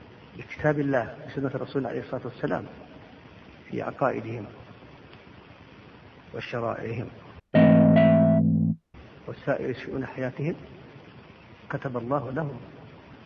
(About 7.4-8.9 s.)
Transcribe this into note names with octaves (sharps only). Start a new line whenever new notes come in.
G#2 E3 A3 C4 D#5
E5